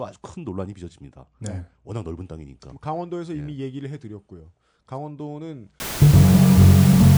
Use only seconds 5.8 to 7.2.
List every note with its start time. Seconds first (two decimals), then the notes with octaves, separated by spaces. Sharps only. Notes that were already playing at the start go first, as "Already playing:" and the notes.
6.02 D3
6.13 F#2 C#3 E3
6.34 G3
6.57 F#2 C#3
6.93 G3
7.00 C#3 A3